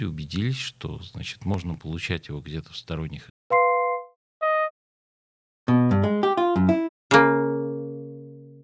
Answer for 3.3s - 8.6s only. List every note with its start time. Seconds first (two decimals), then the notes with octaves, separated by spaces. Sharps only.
3.50 B4 F5 C6 C7
4.42 D#5
5.68 B2
5.91 G2
6.04 G#3
6.23 G4
6.37 F4
6.56 F#2
6.69 E4
7.11 C#3 A#3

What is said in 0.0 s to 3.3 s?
убедились, что значит, можно получать его где-то в сторонних